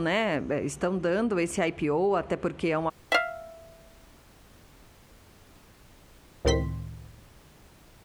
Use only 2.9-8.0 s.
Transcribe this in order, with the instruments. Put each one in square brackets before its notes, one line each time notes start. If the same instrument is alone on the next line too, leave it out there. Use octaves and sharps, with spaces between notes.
[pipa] E5 F5
[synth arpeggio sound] C#2 A2 D#3 C4 C6 B6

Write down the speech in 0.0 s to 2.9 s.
né, estão dando esse IPO, até porque é um